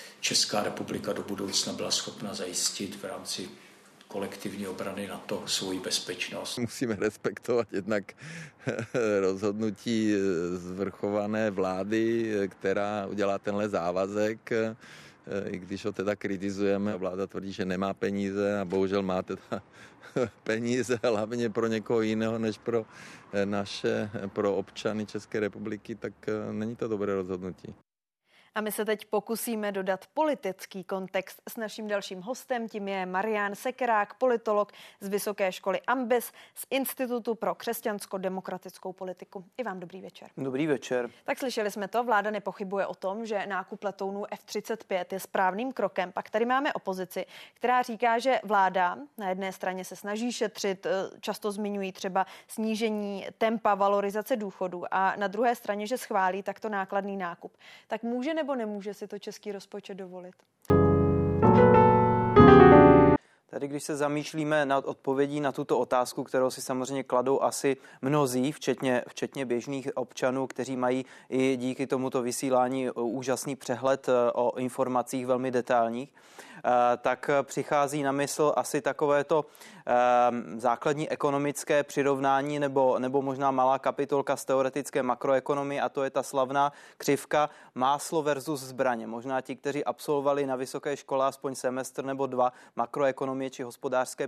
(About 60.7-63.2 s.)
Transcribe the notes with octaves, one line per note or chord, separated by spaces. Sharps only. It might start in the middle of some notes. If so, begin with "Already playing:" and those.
Already playing: F#2 C#3 E3 G3 G#4
A#2 F#3 A3 A4
B4
A4
E2 C#3 F3 G#4
G4
F#4
D4